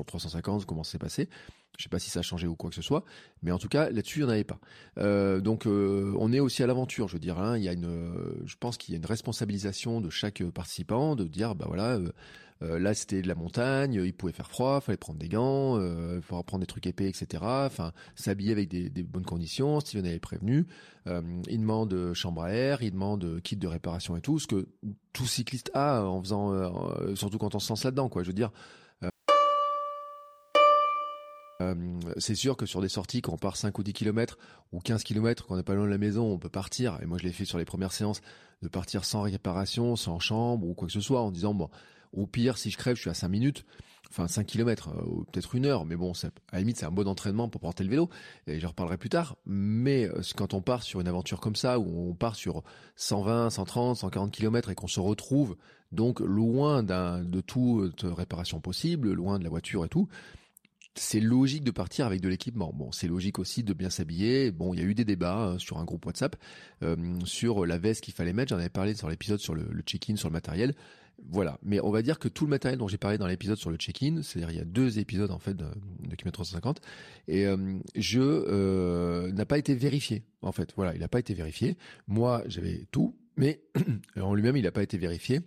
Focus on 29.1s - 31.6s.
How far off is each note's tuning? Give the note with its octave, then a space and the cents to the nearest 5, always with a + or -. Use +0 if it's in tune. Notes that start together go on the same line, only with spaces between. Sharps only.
D5 -20
D5 +5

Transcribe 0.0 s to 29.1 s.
le 350 comment c'est passé. Je sais pas si ça a changé ou quoi que ce soit, mais en tout cas là-dessus il n'y en avait pas. Euh, donc euh, on est aussi à l'aventure, je veux dire. Hein, il y a une, je pense qu'il y a une responsabilisation de chaque participant de dire bah voilà euh, là, c'était de la montagne, il pouvait faire froid, fallait prendre des gants, euh, fallait prendre des trucs épais, etc. Enfin, s'habiller avec des, des, bonnes conditions. Steven avait prévenu. Euh, il demande chambre à air, il demande kit de réparation et tout, ce que tout cycliste a en faisant, euh, surtout quand on se lance là-dedans, quoi. Je veux dire,